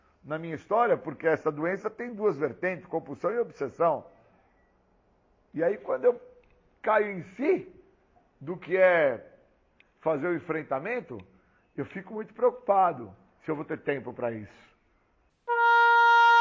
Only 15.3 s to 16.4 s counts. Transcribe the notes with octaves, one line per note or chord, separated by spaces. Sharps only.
A#4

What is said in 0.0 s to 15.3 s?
na minha história, porque essa doença tem duas vertentes, compulsão e obsessão. E aí quando eu caio em si do que é fazer o enfrentamento, eu fico muito preocupado se eu vou ter tempo para isso.